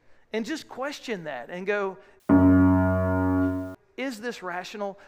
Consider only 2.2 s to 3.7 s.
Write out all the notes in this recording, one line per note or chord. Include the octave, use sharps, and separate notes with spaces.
F#2